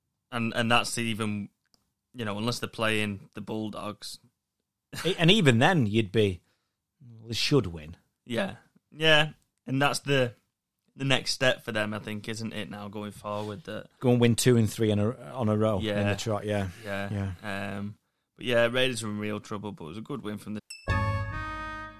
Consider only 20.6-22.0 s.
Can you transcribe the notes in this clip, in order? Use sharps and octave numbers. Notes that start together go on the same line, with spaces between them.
E7
G#1 F2 C#5 A5 D#6
A3 D#4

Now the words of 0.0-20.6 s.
and and that's even you know unless they're playing the Bulldogs. And even then, you'd be, they should win. Yeah, yeah, and that's the the next step for them. I think, isn't it? Now going forward, that Go and win two and three on a on a row in Yeah. the trot. Yeah, yeah, Um, but yeah, Raiders were in real trouble, but it was a good win from the